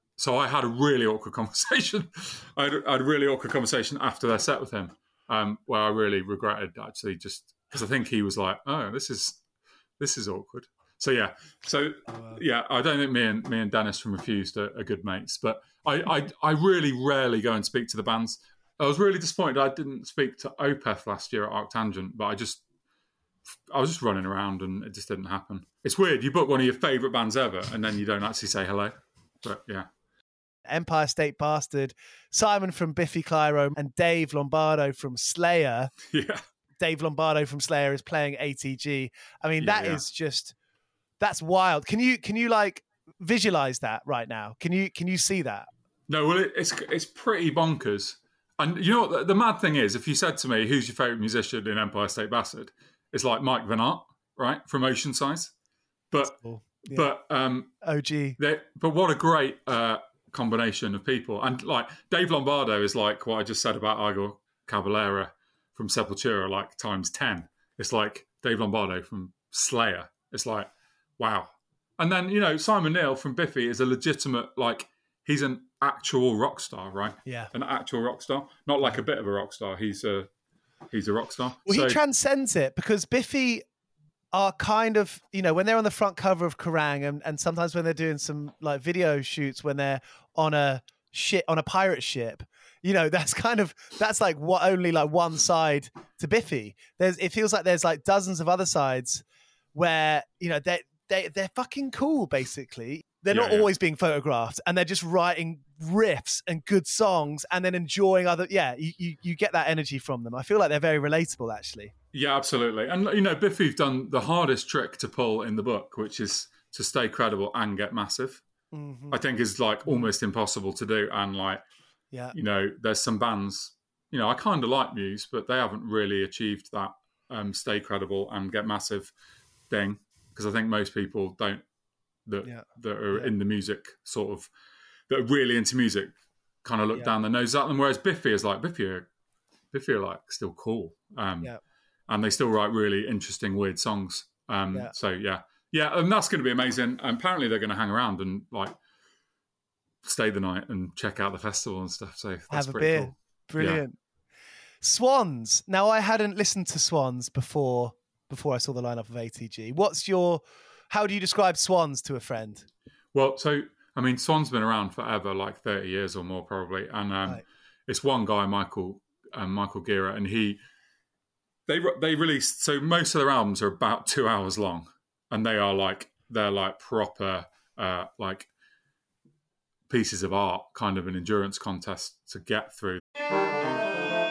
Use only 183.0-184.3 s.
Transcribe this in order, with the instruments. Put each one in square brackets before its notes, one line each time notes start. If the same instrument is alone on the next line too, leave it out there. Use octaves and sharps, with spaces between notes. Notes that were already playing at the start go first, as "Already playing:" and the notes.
[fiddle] D4
[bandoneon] D#3 G3
D3
[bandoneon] C3 D#3 [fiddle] D#4
[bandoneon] A3
G3
D3 F3
F3 A3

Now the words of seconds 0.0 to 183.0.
So I had a really awkward conversation. I, had, I had a really awkward conversation after their set with him, um, where I really regretted actually just because I think he was like, "Oh, this is this is awkward." So yeah, so yeah, I don't think me and me and Dennis from Refused are, are good mates, but I, I I really rarely go and speak to the bands. I was really disappointed I didn't speak to Opeth last year at Arctangent, but I just I was just running around and it just didn't happen. It's weird. You book one of your favourite bands ever, and then you don't actually say hello. But yeah, Empire State Bastard, Simon from Biffy Clyro, and Dave Lombardo from Slayer. yeah. Dave Lombardo from Slayer is playing ATG. I mean, Yeah, that is yeah. just that's wild. Can you can you like visualize that right now? Can you can you see that? No, well, it, it's it's pretty bonkers. And you know what? The, the mad thing is, if you said to me, "Who's your favourite musician in Empire State Bastard?" It's like Mike Vennart, right, from Oceansize. But Cool. Yeah. but um, OG. they, but what a great uh, combination of people. And like Dave Lombardo is like what I just said about Igor Cavalera from Sepultura, like times ten. It's like Dave Lombardo from Slayer. It's like wow. And then you know Simon Neil from Biffy is a legitimate like he's an actual rock star, right? Yeah. an actual rock star, not like a bit of a rock star. He's a he's a rock star. Well, So- he transcends it because Biffy are kind of, you know, when they're on the front cover of Kerrang and, and sometimes when they're doing some like video shoots when they're on a shit on a pirate ship, you know, that's kind of that's like what only like one side to Biffy. There's it feels like there's like dozens of other sides where, you know, they they they're fucking cool basically. They're Yeah, not yeah. always being photographed and they're just writing riffs and good songs and then enjoying other yeah, you, you, you get that energy from them. I feel like they're very relatable actually. Yeah, absolutely. And you know, Biffy've done the hardest trick to pull in the book, which is to stay credible and get massive. I think is like almost impossible to do. And like, Yeah. you know, there's some bands, you know, I kind of like Muse, but they haven't really achieved that um, stay credible and get massive thing because I think most people don't that Yeah. that are Yeah. in the music sort of that are really into music kind of look Yeah. down their nose at them. Whereas Biffy is like Biffy are Biffy are like still cool. Um, Yeah. And they still write really interesting, weird songs. Um, Yeah. So yeah, yeah, and that's going to be amazing. And apparently, they're going to hang around and like stay the night and check out the festival and stuff. So that's have a pretty beer. cool. Brilliant. Swans. Now I hadn't listened to Swans before before I saw the lineup of ATG. What's your how do you describe Swans to a friend? Well, so I mean, Swan's been around forever, like thirty years or more, probably. And um, Right. it's one guy, Michael um, Michael Gira, and he they they released. So most of their albums are about two hours long, and they are like they're like proper uh, like pieces of art, kind of an endurance contest to get through.